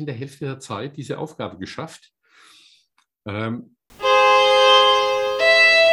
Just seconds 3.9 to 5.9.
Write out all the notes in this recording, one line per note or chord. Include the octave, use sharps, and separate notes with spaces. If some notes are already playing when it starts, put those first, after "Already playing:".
G#4 C5
E5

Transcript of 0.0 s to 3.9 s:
in der Hälfte der Zeit diese Aufgabe geschafft. Ähm,